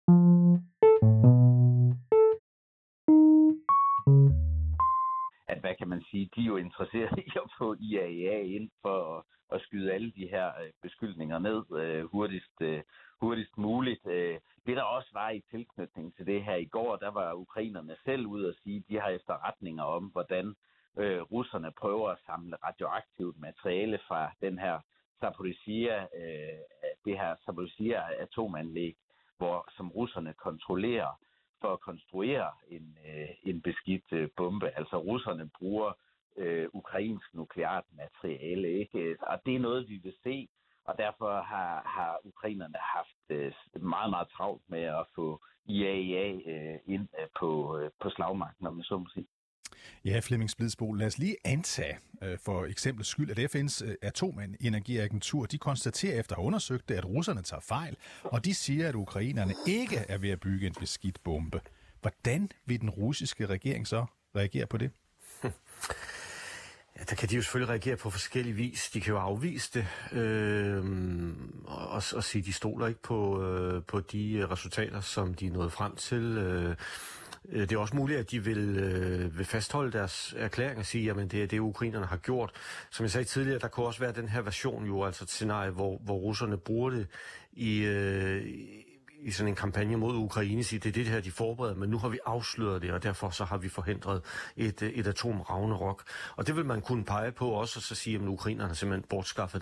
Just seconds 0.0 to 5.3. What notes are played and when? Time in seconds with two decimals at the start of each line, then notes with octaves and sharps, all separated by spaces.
0.08 F3
0.83 A4
1.02 A2
1.24 B2
2.12 A4
3.08 D#4
3.69 C#6
4.07 C#3
4.30 D#2
4.80 C6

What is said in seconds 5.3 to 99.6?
at hvad kan man sige, de er jo interesseret i at få IAEA ind for at, at skyde alle de her øh, beskyldninger ned øh, hurtigst, øh, hurtigst muligt. Øh, det der også var i tilknytning til det her i går, der var ukrainerne selv ud og sige, at de har efterretninger om, hvordan øh, russerne prøver at samle radioaktivt materiale fra den her Zaporizhia, øh, det her Zaporizhia atomanlæg, hvor som russerne kontrollerer for at konstruere en, øh, en beskidt øh, bombe. Altså russerne bruger øh, ukrainsk nukleart materiale, ikke? og det er noget, vi vil se, og derfor har, har ukrainerne haft øh, meget, meget travlt med at få IAEA øh, ind øh, på, øh, på slagmarken, om man så må sige. Ja, Flemming Splidsbo, lad os lige antage øh, for eksempel skyld, at FN's øh, atomenergiagentur, de konstaterer efter at have undersøgt det, at russerne tager fejl, og de siger, at ukrainerne ikke er ved at bygge en beskidt bombe. Hvordan vil den russiske regering så reagere på det? Ja, der kan de jo selvfølgelig reagere på forskellige vis. De kan jo afvise det øh, og, og sige, at de stoler ikke på, øh, på de øh, resultater, som de er nået frem til. Øh, øh, det er også muligt, at de vil, øh, vil fastholde deres erklæring og sige, at det er det, ukrainerne har gjort. Som jeg sagde tidligere, der kunne også være den her version jo, altså et scenarie, hvor, hvor russerne bruger det i, øh, i sådan en kampagne mod Ukraine sige, det er det her, de forbereder, men nu har vi afsløret det, og derfor så har vi forhindret et, et atom Ragnarok. Og det vil man kunne pege på også, og så sige, at ukrainerne simpelthen bortskaffet